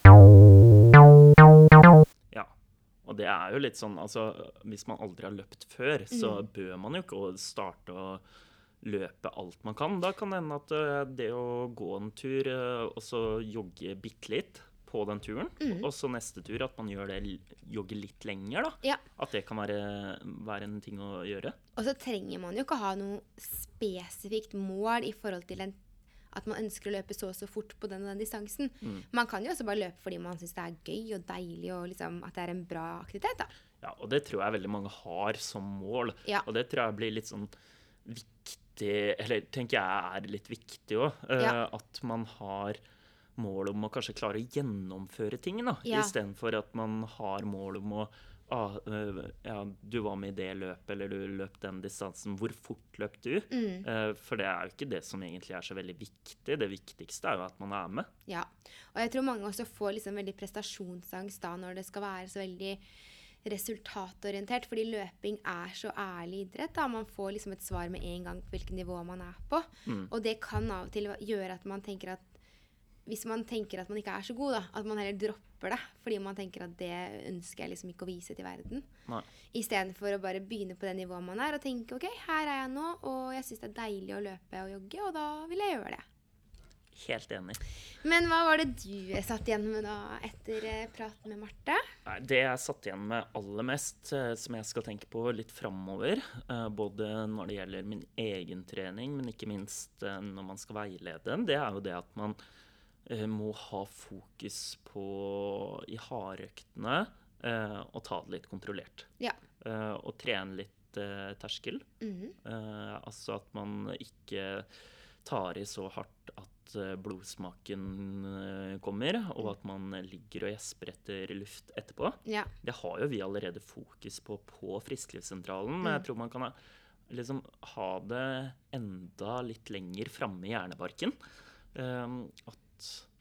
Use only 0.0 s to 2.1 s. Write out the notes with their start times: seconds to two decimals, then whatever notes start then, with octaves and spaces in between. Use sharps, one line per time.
0.05 G2
0.13 G#2
0.20 G2
0.27 G#2
0.34 G2
0.41 G#2
0.49 G2
0.63 A#2
0.71 G#2
0.83 A#2
0.94 D3
1.38 D#3
1.72 D#3
1.83 F3
1.93 D#3